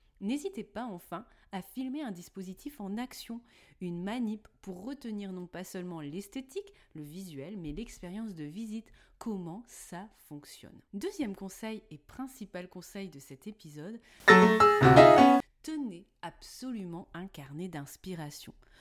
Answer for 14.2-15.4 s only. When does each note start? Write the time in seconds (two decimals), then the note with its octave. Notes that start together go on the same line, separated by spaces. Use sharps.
14.28 F#3 A4 E6 A6 A#6
14.42 A3
14.60 G#4 E6
14.81 D1 C3 F#4
14.96 D#4 F4 G#4 D#5 E5
15.16 B3 C#4 F#5